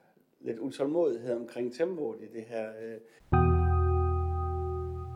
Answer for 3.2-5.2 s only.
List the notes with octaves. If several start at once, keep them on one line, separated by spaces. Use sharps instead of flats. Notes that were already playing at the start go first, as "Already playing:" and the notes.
E2 B2 F#4 G5 D#6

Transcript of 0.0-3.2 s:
lidt utålmodighed omkring tempoet i det her øh,